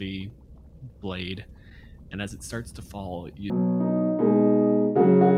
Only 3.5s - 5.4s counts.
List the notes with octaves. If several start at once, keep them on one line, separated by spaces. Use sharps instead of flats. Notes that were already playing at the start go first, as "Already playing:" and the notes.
Already playing: B2 F#3
D#4
B2 G#3 D#4
C#3 F#3 F#4
F#4